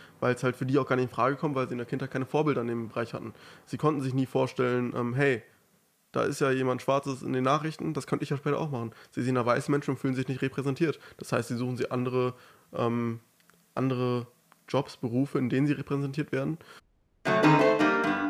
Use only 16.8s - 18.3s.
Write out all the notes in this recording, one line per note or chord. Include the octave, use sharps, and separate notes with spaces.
C3 F#3 A3
D3 D#3 C4 D#4 G#4 B4
A3 C5
G3 A#3 D#4
G2 B3